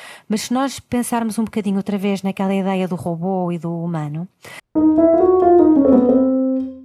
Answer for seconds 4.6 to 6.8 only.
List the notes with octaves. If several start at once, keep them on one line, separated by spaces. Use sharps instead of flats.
D#4
E4
F4
F#4
F4
D#4
C#4
C4
B3
C4